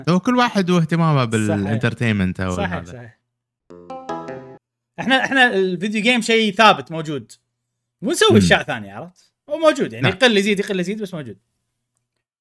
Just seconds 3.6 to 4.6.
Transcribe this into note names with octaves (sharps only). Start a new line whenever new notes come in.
F2
C4
E2 E4 G#4
C3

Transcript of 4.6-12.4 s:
إحنا إحنا ال video game شيء ثابت موجود. ونسوي. أشياء ثانية عرفت؟ هو موجود يعني نعم. يقل يزيد يقل يزيد بس موجود.